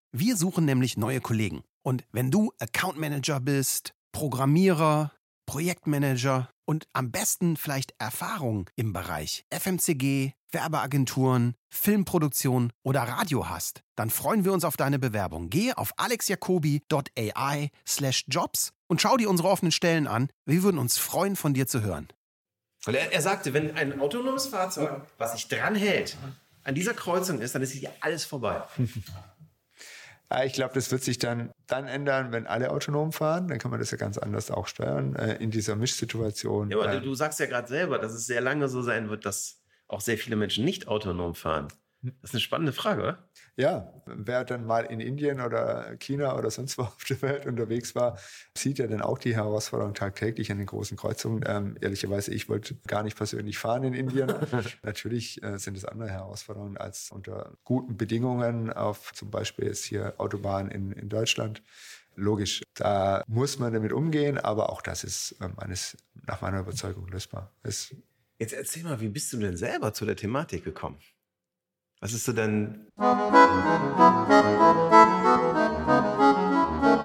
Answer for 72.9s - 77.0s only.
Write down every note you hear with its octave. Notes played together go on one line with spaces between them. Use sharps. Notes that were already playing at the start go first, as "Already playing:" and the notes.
G#3 B3
G#3
C#4 E4 B4 E5
F#2
E3 G#3 D#4
C#3
F#3 B3 E4
A2
G#3 C#4 G#4 D#5
G#2
E3 A3 E4
E3
A3 E4 A4 E5
F#3
B3 F#4 A4
E3
A3 D#4
D#2
C#3 G#3 B3 D#4
G#3
C#4 G#4
F#3
C#4 E4
D#2
D#3 A3 C#4